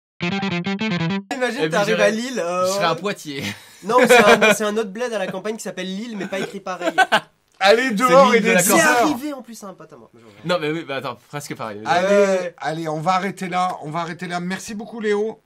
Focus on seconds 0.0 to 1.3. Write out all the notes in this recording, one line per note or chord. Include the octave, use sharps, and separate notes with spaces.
F3
G3
G3
F3
G3
A3
F3
E3
G3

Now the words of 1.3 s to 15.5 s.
et T'imagines, puis t'arrives j'irai- à Lille. euh, Je serai à. Poitiers. Non, c'est un, c'est un autre bled à la campagne qui s'appelle Lille, mais pas écrit pareil. Allez dehors, l'île il de est la 10 C'est arrivé en plus à un pote à moi. Non, mais oui, bah attends, presque pareil. Allez, allez, on va arrêter là. On va arrêter là. Merci beaucoup Léo.